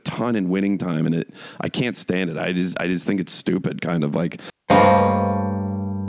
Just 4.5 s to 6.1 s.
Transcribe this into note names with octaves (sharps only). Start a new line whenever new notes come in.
G2 A3 A#3 C5 C#5 D#5 F5